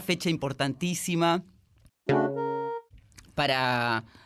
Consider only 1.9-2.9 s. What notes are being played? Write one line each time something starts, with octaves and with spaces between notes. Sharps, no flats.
C#3 A3 D4 F#4
A#4